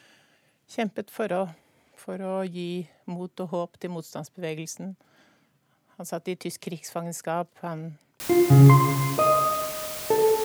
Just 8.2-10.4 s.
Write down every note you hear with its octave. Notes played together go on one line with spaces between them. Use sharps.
F4
C#3
C6
D#5
A4